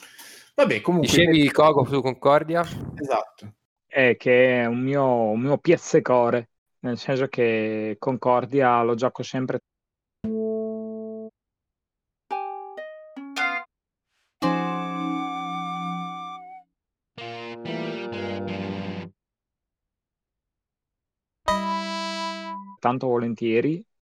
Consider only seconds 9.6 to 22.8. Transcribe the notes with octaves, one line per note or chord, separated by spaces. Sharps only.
A3
G4 G#5
D#5
C#4
B3 F4 F5
F3 C#4 D#4 F#4 G#4 C5 F#5 D6
A#2 A#3 F4
E3 G3 A3 A#3
G2 G#3
F#2 F3
G3 E4 D#5 B5